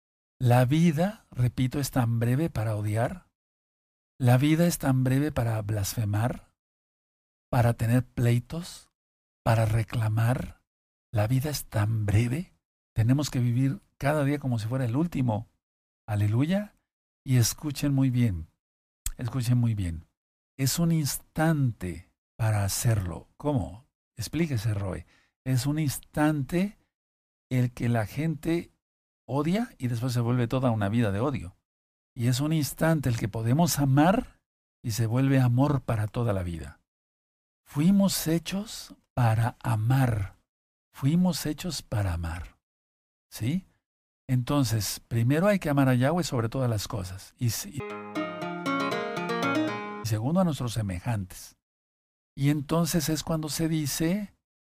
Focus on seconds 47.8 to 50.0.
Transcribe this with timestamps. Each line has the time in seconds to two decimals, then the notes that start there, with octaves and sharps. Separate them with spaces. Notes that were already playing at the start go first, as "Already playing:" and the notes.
Already playing: G#3 G#4
47.90 G#2
48.15 F3 D#4
48.42 F3
48.66 A#2 C#4
48.80 G#3
48.91 G#3 A#3
49.17 F3
49.29 A#3
49.42 A#2 C#4
49.55 D#4
49.67 G#3